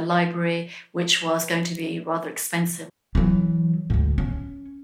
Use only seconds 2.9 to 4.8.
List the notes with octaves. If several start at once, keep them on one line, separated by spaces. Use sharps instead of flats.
E3 F#3
D2 G#2
C#4